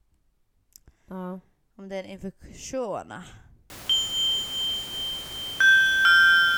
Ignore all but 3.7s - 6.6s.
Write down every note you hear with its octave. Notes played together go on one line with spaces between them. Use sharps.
G7
G6
F6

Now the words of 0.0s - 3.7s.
Ja, Om det är en infektion.